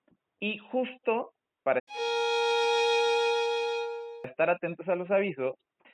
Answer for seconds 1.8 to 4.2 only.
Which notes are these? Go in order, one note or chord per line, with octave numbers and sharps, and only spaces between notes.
A#4 G#5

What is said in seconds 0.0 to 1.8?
Y justo para